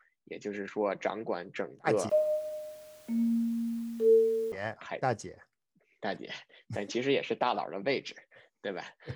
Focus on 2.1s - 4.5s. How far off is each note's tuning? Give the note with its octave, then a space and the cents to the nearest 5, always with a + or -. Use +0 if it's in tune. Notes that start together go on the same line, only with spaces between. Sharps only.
D#5 -25
A#3 -15
A4 +35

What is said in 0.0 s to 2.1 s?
也就是说掌管整个